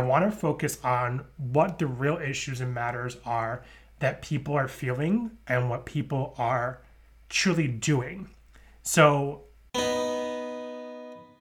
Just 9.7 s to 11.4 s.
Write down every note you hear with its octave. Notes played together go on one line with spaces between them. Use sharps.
B3 D#4